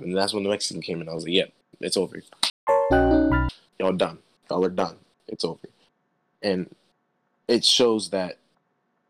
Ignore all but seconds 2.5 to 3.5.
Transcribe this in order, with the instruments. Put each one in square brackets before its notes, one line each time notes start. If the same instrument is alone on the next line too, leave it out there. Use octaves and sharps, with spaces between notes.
[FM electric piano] A#4 C#5 A5 C6
A#1 C#4 F#4 D#5 G5 F#6
C#4 D#4
B1 B5 F6 A6